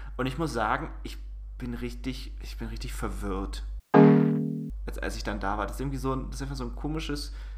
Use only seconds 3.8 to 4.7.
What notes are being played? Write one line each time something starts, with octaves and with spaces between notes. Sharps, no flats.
D#3 G3 A#3 C#4 G#4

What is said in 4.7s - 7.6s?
als, als ich dann da war. Das ist irgendwie so, ein- das ist einfach so ein komisches,